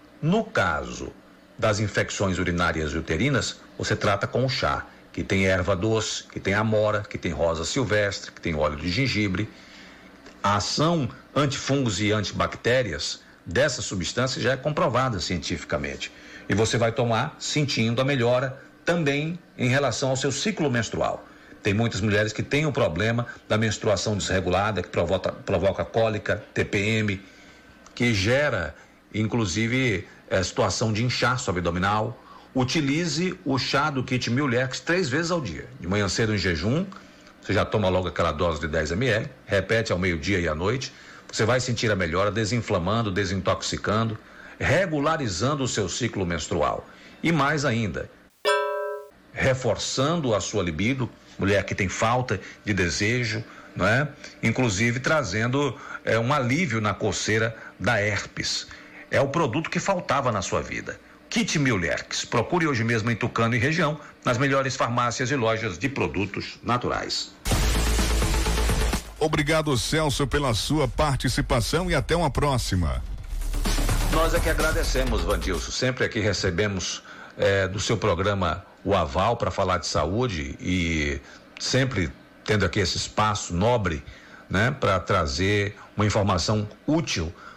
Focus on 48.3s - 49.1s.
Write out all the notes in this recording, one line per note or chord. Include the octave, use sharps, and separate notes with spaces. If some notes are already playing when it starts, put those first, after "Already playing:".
G#4 C#5 D5 B5 E6 G6